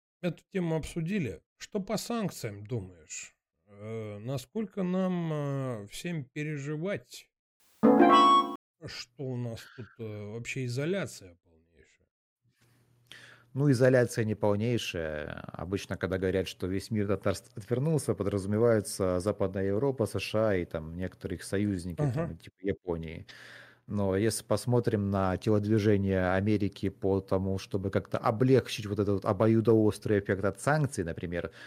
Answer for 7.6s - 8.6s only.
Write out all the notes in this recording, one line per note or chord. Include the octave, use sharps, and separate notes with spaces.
A3 B3 C#4
D4 F4 G5
E5 B5 C#6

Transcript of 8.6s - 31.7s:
что у нас тут вообще изоляция ну, изоляция не полнейшая. Обычно, когда говорят, что весь мир отвернулся, подразумевается Западная Европа, США и там некоторые их союзники, uh-huh. там, типа Японии. Но если посмотрим на телодвижение Америки по тому, чтобы как-то облегчить вот этот обоюдоострый эффект от санкций, например,